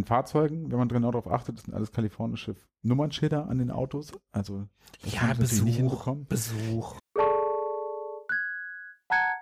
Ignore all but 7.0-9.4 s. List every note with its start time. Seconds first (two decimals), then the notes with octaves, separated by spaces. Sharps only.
7.16 G#4 A4 D5 A5 C#6
8.29 F#6 G#6
9.10 F#5 A5 A#5 F#6 G#6 C#7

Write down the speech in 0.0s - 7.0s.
Fahrzeugen, wenn man genau darauf achtet, das sind alles kalifornische Nummernschilder an den Autos. Also Ja, Besuch. Besuch.